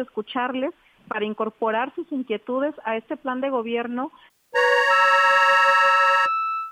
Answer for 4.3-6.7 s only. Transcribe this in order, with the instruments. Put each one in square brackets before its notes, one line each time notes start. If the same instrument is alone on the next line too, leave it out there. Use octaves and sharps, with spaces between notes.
[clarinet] B4 [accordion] C#5 A#5
[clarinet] E6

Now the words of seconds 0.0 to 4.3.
escucharles para incorporar sus inquietudes a este plan de gobierno